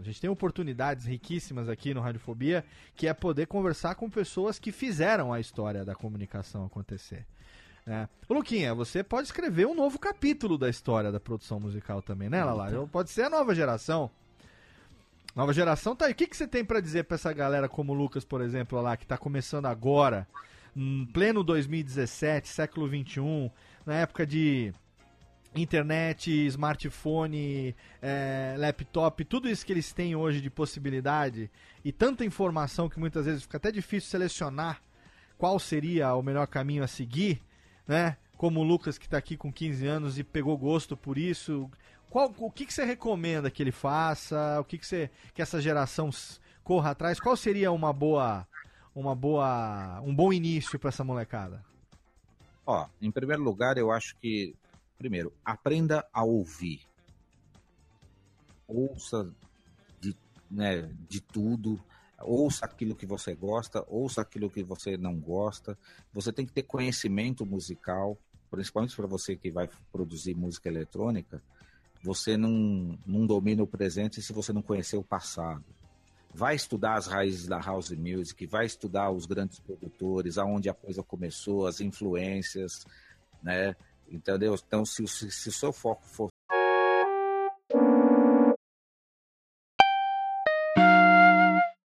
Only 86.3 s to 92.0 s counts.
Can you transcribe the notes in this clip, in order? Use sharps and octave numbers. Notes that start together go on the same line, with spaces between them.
F#4 A#4 C#5 G#5
G4
A#3 B3 C#4 D4
G5
D#5
F#3 D#4 F5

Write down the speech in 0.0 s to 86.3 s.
a gente tem oportunidades riquíssimas aqui no Radiofobia, que é poder conversar com pessoas que fizeram a história da comunicação acontecer. Né? Ô, Luquinha, você pode escrever um novo capítulo da história da produção musical também, né, Lala? Pode ser a nova geração. Nova geração tá aí. O que, que você tem pra dizer pra essa galera como o Lucas, por exemplo, lá, que tá começando agora, em pleno 2017, século 21, na época de internet, smartphone, é, laptop, tudo isso que eles têm hoje de possibilidade e tanta informação que muitas vezes fica até difícil selecionar qual seria o melhor caminho a seguir, né? Como o Lucas que está aqui com 15 anos e pegou gosto por isso. Qual, o que, que você recomenda que ele faça? O que, que, você, que essa geração corra atrás? Qual seria uma boa, uma boa, um bom início para essa molecada? Ó, em primeiro lugar, eu acho que, primeiro, aprenda a ouvir. Ouça de né, de tudo. Ouça aquilo que você gosta, ouça aquilo que você não gosta. Você tem que ter conhecimento musical, principalmente para você que vai produzir música eletrônica. Você não, não domina o presente se você não conhecer o passado vai estudar as raízes da house music, vai estudar os grandes produtores, aonde a coisa começou, as influências, né? Entendeu? Então, se, se, se o seu foco for,